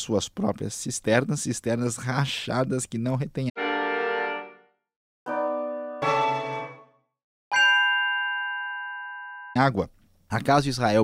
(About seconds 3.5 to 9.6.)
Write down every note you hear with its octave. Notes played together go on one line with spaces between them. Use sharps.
D3 F#3 G3 A#3 D4 A#4
B3 D#4 D5
C3 A4 C#5 E5 G5 A5
G#5 B5 G6 C7 D7 F7